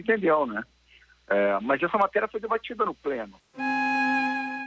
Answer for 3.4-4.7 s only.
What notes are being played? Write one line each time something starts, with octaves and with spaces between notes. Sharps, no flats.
C4 G#5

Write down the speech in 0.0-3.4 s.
entendeu, né? É, mas essa matéria foi debatida no pleno,